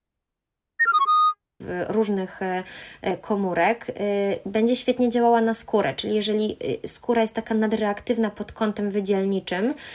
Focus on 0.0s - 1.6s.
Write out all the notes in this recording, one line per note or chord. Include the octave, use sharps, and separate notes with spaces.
A#6
F6
D#6
C#6
D#6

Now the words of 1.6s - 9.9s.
różnych komórek. Będzie świetnie działała na skórę, czyli jeżeli skóra jest taka nadreaktywna pod kątem wydzielniczym,